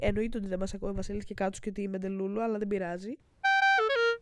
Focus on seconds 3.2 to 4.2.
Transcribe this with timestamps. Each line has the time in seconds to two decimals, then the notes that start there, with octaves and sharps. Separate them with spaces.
3.44 G5
3.62 G5
3.79 A4
3.89 C#5
3.96 A#4